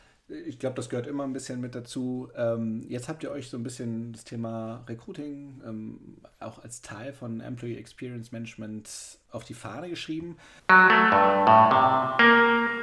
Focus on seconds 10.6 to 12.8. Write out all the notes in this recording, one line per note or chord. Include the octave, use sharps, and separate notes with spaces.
F#3
A3
G2
A2
C3
A#3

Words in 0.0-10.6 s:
Ich glaube, das gehört immer ein bisschen mit dazu. Ähm, jetzt habt ihr euch so ein bisschen das Thema Recruiting ähm, auch als Teil von Employee Experience Management auf die Fahne geschrieben.